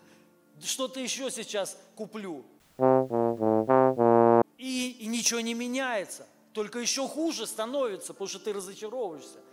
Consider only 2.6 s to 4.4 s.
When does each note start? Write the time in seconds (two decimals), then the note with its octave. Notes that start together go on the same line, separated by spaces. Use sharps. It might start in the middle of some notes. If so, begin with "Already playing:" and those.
2.80 C3
3.11 A#2
3.40 A2
3.68 C3
3.98 A#2